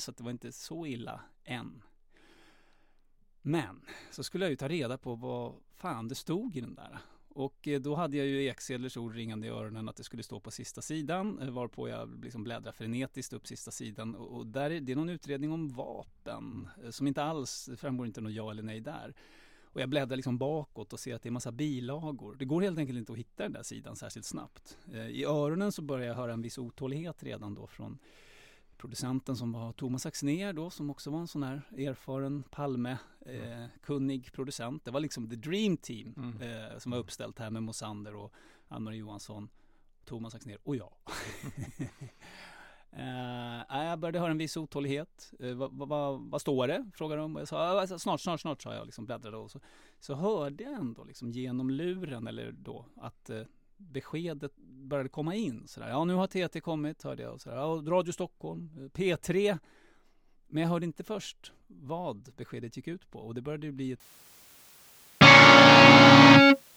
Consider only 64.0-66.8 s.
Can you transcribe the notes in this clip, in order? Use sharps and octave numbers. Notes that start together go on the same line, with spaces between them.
A#2 D3 C#4 C#5